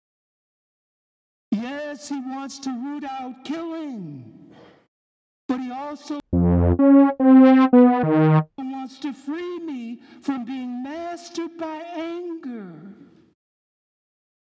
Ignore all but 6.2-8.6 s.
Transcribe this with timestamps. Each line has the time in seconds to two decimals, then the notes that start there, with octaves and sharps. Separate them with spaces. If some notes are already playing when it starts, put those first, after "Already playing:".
6.33 F2
6.79 C#4
7.20 C4
7.73 B3
8.03 D#3